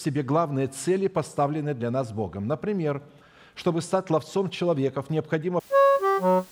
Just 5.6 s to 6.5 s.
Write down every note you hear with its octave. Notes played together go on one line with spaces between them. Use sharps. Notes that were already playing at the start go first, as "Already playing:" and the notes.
C#5
G4
F#3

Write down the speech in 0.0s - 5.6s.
себе главные цели, поставленные для нас Богом. Например, чтобы стать ловцом человеков, необходимо